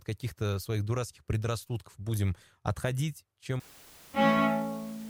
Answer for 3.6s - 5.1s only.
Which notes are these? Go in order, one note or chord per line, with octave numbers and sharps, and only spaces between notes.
E3 A3 C#4